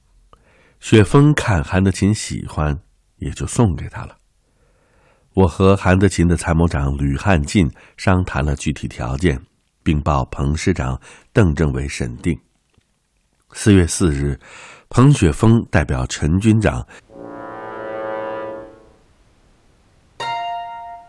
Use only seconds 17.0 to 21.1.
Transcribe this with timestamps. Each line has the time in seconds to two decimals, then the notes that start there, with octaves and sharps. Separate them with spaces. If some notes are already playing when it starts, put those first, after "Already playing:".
17.12 A#1 A2
20.20 F5 A#5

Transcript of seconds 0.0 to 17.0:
雪峰看韩德勤喜欢，也就送给他了。我和韩德勤的参谋长吕汉进商谈了具体条件，并报彭师长邓政委审定。四月四日。彭雪峰代表陈军长